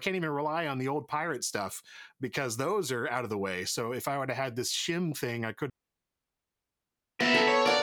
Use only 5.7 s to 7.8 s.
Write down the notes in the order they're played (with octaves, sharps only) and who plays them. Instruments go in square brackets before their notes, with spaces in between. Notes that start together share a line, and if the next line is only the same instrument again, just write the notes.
[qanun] B3 [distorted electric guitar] A#4 E5
[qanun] A4
[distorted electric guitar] C#5
[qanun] A#4 F#5 [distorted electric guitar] D5